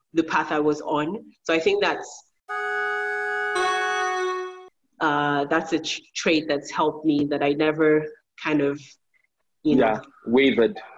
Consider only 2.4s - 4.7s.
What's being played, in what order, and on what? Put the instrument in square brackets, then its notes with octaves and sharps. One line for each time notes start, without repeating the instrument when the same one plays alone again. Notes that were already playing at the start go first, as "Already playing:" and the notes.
[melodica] G#4 F#5
[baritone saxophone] F#4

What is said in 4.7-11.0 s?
uh, that's a trait that's helped me that i never kind of you know yeah wavered